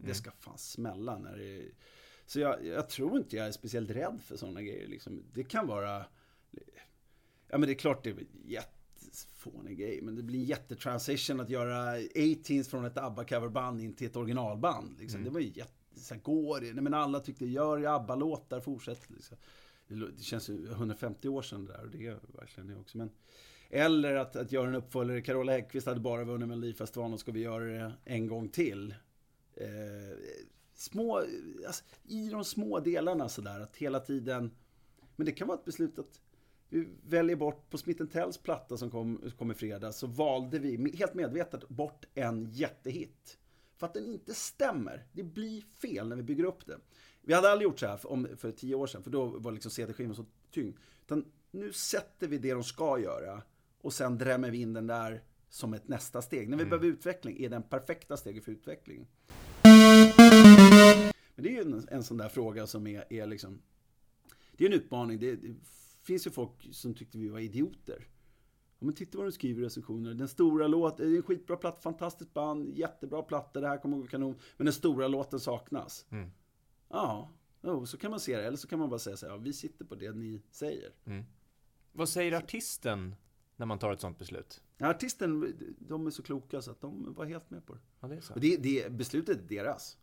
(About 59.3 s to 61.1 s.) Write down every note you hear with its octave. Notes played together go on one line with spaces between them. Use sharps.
A3
A#3
A3
G#3
G3
G#3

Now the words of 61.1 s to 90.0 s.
Men det är ju en, en sån där fråga som är, är liksom... Det är en utmaning. Det, det finns ju folk som tyckte vi var idioter. Ja, men titta vad de skriver i recensioner. Den stora låten, det är en skitbra platta, fantastiskt band, jättebra platta, det här kommer att gå kanon. Men den stora låten saknas. Mm. Ja, oh, så kan man se det. Eller så kan man bara säga så här, ja, vi sitter på det ni säger. Mm. Vad säger artisten när man tar ett sånt beslut? Ja, artisten, de är så kloka så att de var helt med på det. Ja, det, är så. Och det, det beslutet är deras.